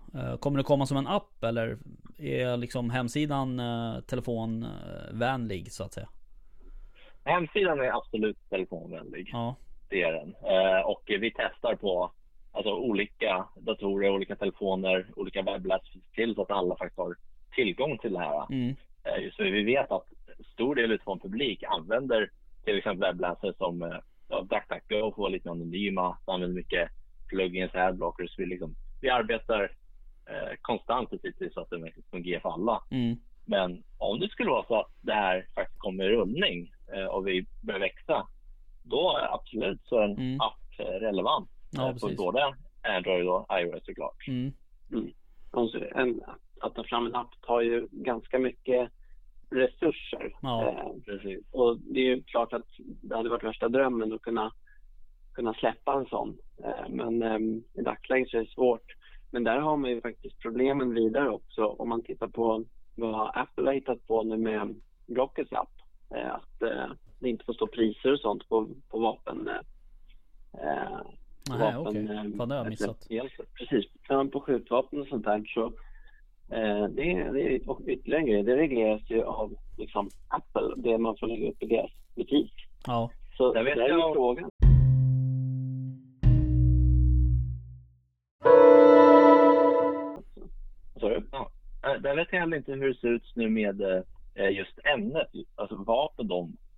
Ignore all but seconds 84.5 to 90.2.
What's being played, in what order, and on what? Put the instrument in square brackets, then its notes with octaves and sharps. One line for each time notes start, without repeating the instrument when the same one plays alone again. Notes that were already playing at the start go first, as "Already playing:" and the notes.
[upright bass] C3
B1
[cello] D4 E4 [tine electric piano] A#4 B4 C#5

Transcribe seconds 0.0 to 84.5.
Eh, kommer det komma som en app eller är liksom hemsidan eh, telefonvänlig så att säga? Hemsidan är absolut telefonvänlig. Ja. Det är den. Eh, och vi testar på alltså, olika datorer, olika telefoner, olika webbläsare till så att alla faktiskt har tillgång till det här. Mm. Eh, för vi vet att stor del av vår publik använder till exempel webbläsare som eh, ja, DuckDuckGo för att vara lite anonyma. De använder mycket plugins, adblockers. Vi, liksom, vi arbetar eh, konstant till så att det fungerar för alla. Mm. Men om det skulle vara så att det här faktiskt kommer i rullning eh, och vi börjar växa, då är absolut så en Mm. app eh, relevant. Ja, eh, på både Android och iOS såklart. Mm. Så en, att ta fram en app tar ju ganska mycket resurser. Ja. Eh, precis. Och det är ju klart att det hade varit värsta drömmen att kunna, kunna släppa en sån. Eh, men eh, i dagsläget så är det svårt. Men där har man ju faktiskt problemen vidare också. Om man tittar på vad Apple har hittat på nu med Rockets app. Eh, att eh, det inte får stå priser och sånt på, på vapen. Nej, vapen, okej. eh, Fan, det har jag missat. Precis. På skjutvapen och sånt där så eh, det, det är och ytterligare en grej. Det regleras ju av liksom, Apple, det man får lägga upp i deras butik. Ja. Så Jag vet det är frågan.